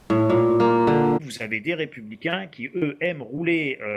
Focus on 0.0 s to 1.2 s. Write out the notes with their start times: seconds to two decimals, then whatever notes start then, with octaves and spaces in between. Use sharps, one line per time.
0.10 A2
0.30 A#2
0.60 A#3
0.87 D3